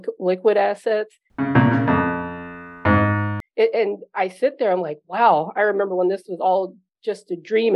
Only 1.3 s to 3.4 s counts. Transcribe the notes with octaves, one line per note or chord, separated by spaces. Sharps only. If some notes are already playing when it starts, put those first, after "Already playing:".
C#3
A#2
C#3
F2
G#2